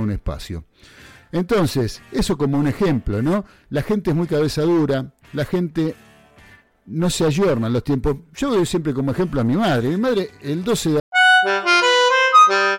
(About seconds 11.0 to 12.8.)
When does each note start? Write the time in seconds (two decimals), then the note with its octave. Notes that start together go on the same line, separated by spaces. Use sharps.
11.15 F#5
11.45 G3
11.65 F4
11.82 B4
12.10 C5
12.34 D#6
12.50 G3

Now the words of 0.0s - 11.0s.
un espacio. Entonces, eso como un ejemplo, ¿no? La gente es muy cabeza dura, la gente no se ayornan los tiempos. Yo doy siempre como ejemplo a mi madre. Mi madre el 12 de